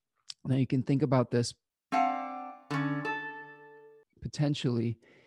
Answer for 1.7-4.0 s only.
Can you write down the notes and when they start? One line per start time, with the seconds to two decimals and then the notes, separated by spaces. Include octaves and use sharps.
1.92 C4 D4 F5 F#5
2.71 D3 C#4
3.05 A4